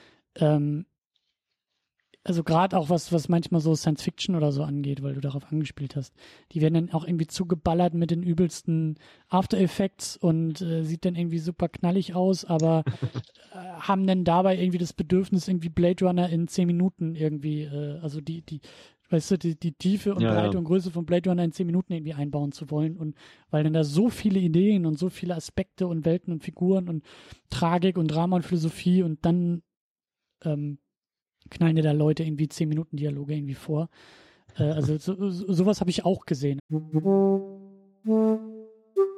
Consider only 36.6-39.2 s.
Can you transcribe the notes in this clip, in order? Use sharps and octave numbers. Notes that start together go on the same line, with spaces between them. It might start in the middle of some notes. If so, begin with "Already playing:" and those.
D#3
D#3
G3
A3
G4